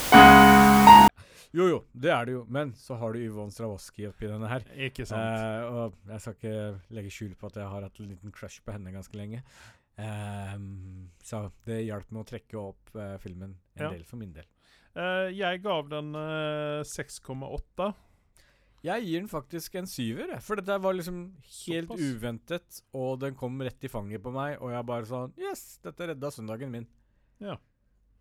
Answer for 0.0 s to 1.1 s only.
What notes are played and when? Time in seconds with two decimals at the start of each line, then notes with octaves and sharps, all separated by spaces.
0.12 C#2 C#3 G#3 F#5
0.87 A#5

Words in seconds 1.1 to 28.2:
Jo jo, det er det jo, men så har du Yvonne Stravoski oppi denne her. Ikke sant? Eh, og jeg skal ikke legge skjul på at jeg har hatt en liten crush på henne ganske lenge. Um, så det hjalp med å trekke opp uh, filmen en Ja. del for min del. Uh, jeg gav den uh, 6,8. Jeg gir den faktisk en syver, for dette var liksom helt Såpass. uventet, og den kom rett i fanget på meg, og jeg bare sånn Yes, dette redda søndagen min. Ja.